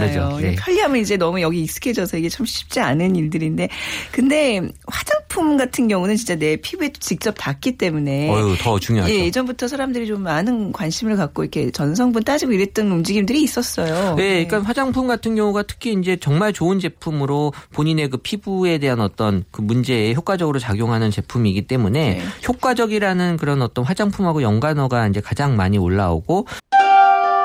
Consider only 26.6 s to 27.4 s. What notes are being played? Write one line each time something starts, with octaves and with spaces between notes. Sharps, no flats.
G5
G4 F5
D5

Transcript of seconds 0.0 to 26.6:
다르죠. 네. 편리함은 이제 너무 여기 익숙해져서 이게 참 쉽지 않은 일들인데 근데 화장품 같은 경우는 진짜 내 피부에 직접 닿기 때문에 어유 더 중요하죠. 예, 예전부터 사람들이 좀 많은 관심을 갖고 이렇게 전성분 따지고 이랬던 움직임들이 있었어요. 네, 그러니까 화장품 같은 경우가 특히 이제 정말 좋은 제품으로 본인의 그 피부에 대한 어떤 그 문제에 효과적으로 작용하는 제품이기 때문에 네. 효과적이라는 그런 어떤 화장품하고 연관어가 이제 가장 많이 올라오고